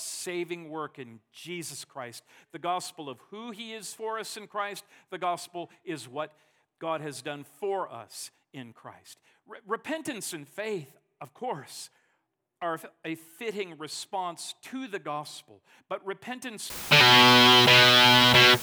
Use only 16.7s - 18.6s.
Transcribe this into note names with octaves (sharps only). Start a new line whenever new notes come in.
D3
B2
B2
B2